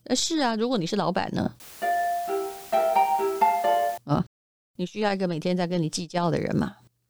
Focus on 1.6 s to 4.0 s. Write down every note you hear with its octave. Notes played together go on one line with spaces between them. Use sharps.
F4 A#4 D5 F5
E4 G4 A#4
F4 A#4 E5 G5
G5 A#5
E4 G4 A#4
F5 A5
F4 A4 D5 F5